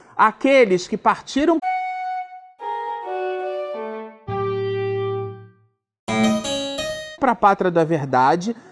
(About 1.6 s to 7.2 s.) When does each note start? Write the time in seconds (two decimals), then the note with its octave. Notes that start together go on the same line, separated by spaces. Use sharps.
1.62 F#5
2.61 G#4 A#4
3.04 F#4 D5
3.42 D5
3.75 A3
4.28 A2 F#3 G4
6.08 A2
6.24 D#5
6.44 C#4
6.78 D#5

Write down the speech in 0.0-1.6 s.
aqueles que partiram